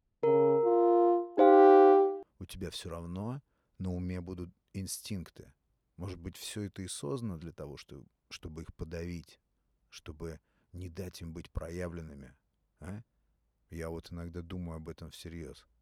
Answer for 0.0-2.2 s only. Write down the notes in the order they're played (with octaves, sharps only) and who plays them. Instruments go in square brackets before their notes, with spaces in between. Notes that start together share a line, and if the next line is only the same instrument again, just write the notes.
[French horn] C#3 [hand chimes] A#4
[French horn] F4
[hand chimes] D#4 C5 F5 [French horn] G4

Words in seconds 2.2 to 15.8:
У тебя все равно на уме будут инстинкты. Может быть, все это и создано для того, что, чтобы их подавить, чтобы не дать им быть проявленными. А? Я вот иногда думаю об этом всерьез.